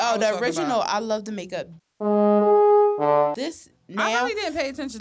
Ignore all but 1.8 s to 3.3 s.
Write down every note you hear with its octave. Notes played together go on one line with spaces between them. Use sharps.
G#3
G#4
D3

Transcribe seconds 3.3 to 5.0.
This I really didn't pay attention.